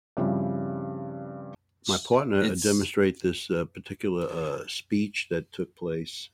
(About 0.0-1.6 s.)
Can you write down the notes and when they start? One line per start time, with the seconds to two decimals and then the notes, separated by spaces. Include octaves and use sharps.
0.17 G2 C#3 F3 G3 C4 E4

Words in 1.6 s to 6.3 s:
my partner It's- demonstrate this uh, particular uh, speech that took place.